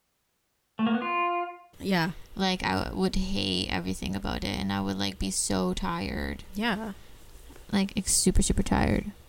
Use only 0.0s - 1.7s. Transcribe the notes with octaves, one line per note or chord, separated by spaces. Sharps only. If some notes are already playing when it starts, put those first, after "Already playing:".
A3
A#3
B3
F4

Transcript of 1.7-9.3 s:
Yeah, Like I would hate everything about it, and I would like be so tired. yeah. like super super tired